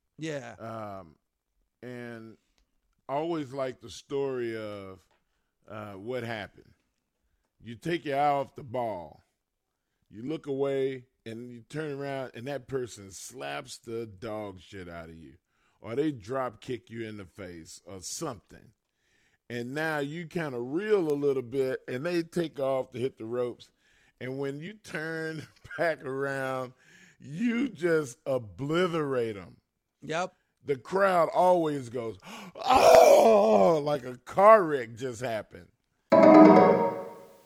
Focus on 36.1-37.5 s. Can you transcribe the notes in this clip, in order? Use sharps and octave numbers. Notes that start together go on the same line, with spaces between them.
C#4 E4
D#4 F#4
E4 G#4
F#4 A#4
A#4 C#5